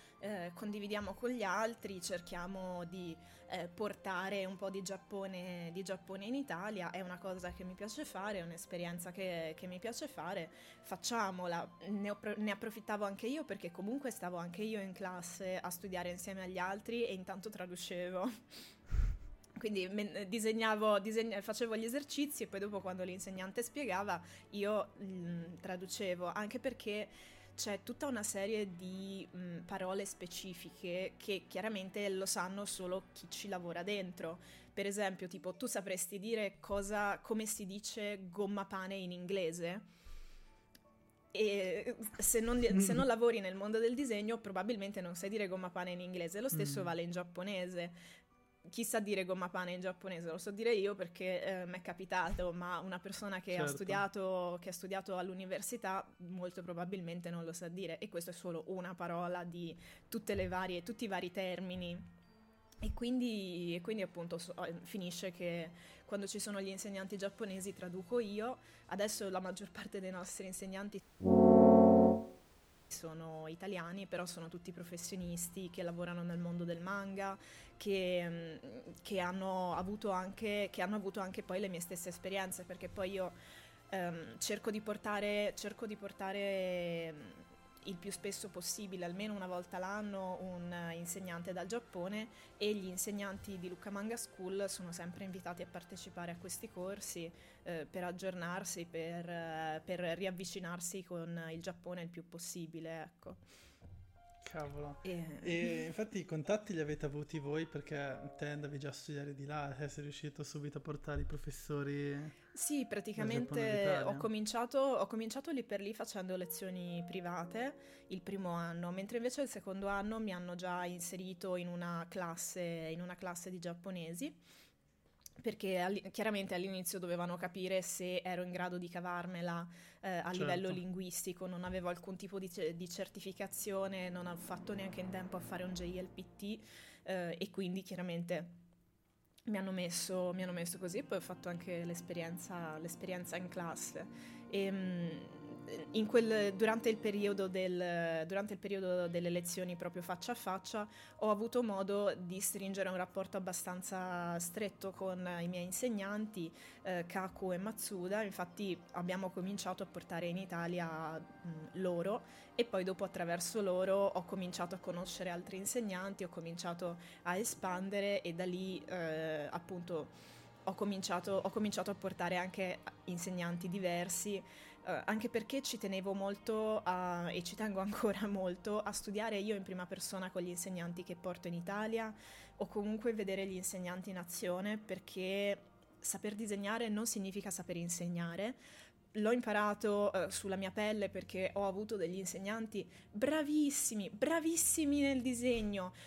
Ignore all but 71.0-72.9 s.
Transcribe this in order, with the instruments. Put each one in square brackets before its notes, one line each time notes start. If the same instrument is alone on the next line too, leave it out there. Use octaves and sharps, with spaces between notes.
[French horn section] F#2 F#3 A3 C4